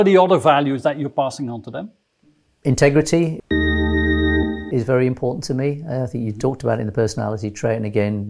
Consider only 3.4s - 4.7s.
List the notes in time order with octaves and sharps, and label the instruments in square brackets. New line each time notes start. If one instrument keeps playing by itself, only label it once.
[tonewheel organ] D#2 A3 D#4 G4 A#6